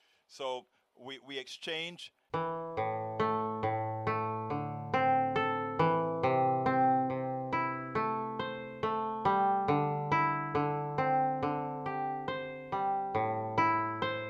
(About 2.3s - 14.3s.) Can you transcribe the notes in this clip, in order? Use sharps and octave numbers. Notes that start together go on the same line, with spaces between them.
E3
A2
A3
A2
A3
D3
C4
A4
E3
C3
C4
C3
E4
A3
C5
A3
G3
D3
E4
D3
C4
D3
G4
C5
G3
A2
E4
C5